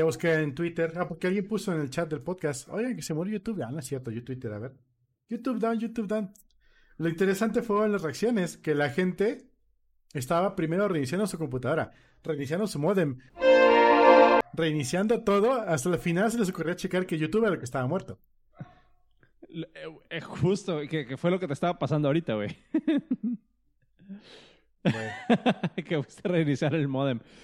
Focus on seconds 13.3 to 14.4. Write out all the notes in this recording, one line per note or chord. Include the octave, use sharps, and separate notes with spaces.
A#3 D4 F4 C5
A#4
C5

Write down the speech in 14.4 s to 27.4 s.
reiniciando todo, hasta el final se les ocurrió checar que YouTube era el que estaba muerto. Eh, justo, que, fue lo que te estaba pasando ahorita, güey. que fuiste reiniciar el modem.